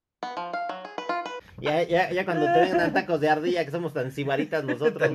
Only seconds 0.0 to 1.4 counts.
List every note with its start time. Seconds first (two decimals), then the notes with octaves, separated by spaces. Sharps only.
0.23 B3
0.37 F3
0.53 F5
0.69 F#3
0.85 G#4
0.98 B4
1.09 F4
1.26 B4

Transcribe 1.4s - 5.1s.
Ya, ya, ya cuando te vengan tacos de ardilla, que somos tan cibaritas nosotros, Tan